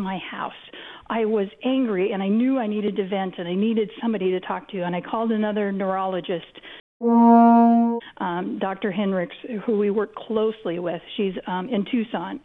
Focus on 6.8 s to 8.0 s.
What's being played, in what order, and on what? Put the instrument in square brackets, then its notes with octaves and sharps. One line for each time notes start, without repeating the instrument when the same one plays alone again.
[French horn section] A#3